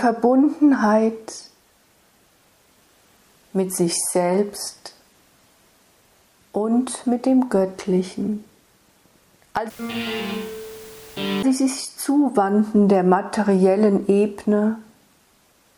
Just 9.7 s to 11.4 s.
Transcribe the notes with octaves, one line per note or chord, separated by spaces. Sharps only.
A#3
A2
A#2 A#3
A3
G3
A3
D3 G3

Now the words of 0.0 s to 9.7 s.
Verbundenheit mit sich selbst und mit dem Göttlichen. Als